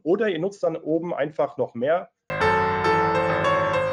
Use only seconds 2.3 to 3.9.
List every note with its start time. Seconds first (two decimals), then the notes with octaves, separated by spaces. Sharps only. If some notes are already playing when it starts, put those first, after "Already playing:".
Already playing: G#1 C5
2.40 F#2 A4
2.84 E3 A4
3.15 C5
3.29 G#1
3.44 C#5
3.73 C5